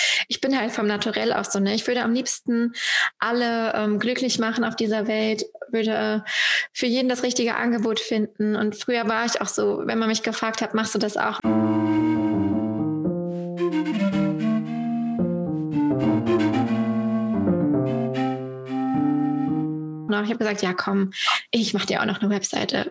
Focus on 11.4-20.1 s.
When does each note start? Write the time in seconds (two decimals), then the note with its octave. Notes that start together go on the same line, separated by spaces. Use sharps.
11.44 A2 D#4
11.98 A#2
12.15 A2
12.33 G2
12.51 A2
12.78 D#3
13.04 F3
13.58 F4
13.72 D#4
13.85 D#4
13.93 A3
13.99 G3
14.12 D#3 G3
14.39 A3
14.66 A#3
15.19 F3
15.46 D#3
15.72 D3 D4
15.90 C3
15.99 A2 D#4
16.08 A#2
16.26 A2 F4
16.39 D#4
16.53 A#2 C4
16.66 A3
17.34 G2
17.47 F3
17.60 D3
17.74 C3
17.87 A#3
18.14 C4
18.67 C4
18.94 D3
19.47 D#3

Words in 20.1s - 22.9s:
noch? Ich habe gesagt, ja, komm, ich mache dir auch noch eine Webseite.